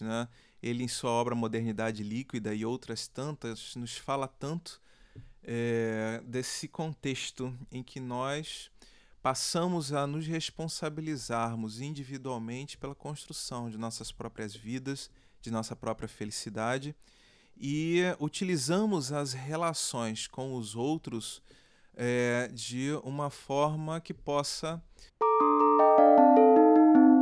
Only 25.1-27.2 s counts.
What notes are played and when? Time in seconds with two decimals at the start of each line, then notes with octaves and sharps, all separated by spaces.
25.21 A4 A#5 D6
25.40 D4 C6 D#6
25.60 A4 A#5 D6
25.79 A4 D#5 G5
25.98 D4 D5 F5
26.18 C4 F5 A5
26.37 A4
26.56 D#4
26.76 D#4
26.95 C4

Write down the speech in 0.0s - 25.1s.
Né? Ele, em sua obra Modernidade Líquida e outras tantas, nos fala tanto é, desse contexto em que nós passamos a nos responsabilizarmos individualmente pela construção de nossas próprias vidas, de nossa própria felicidade e utilizamos as relações com os outros é, de uma forma que possa